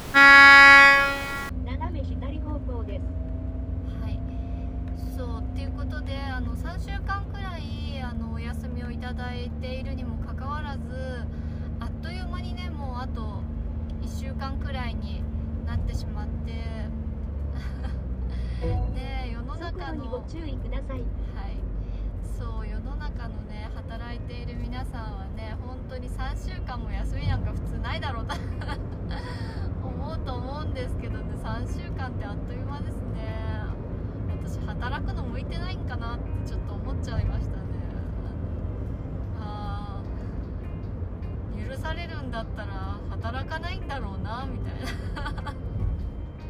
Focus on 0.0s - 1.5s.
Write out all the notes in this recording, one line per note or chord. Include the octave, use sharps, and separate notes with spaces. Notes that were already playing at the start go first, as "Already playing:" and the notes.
C#4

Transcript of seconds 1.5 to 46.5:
斜め左方向です。はい。そうっていうことであの3週間くらいあのお休みをいただいているにもかかわらず あっという間にねもうあと 1週間くらいに なってしまって。ね世の中の。ご注意ください。はい。そう世の中のね働いている皆さんはね本当に3週間も休みなんか普通ないだろうと。思うと思うんですけどね3週間ってあっという間ですね。私働くの向いてないんかなってちょっと思っちゃいましたされるんだったら働かないんだろうなみたいな。